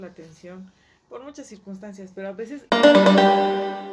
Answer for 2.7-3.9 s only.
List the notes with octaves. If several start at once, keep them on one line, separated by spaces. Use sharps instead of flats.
A#3
D4
G3
G3
G4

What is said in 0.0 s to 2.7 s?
la atención por muchas circunstancias, pero a veces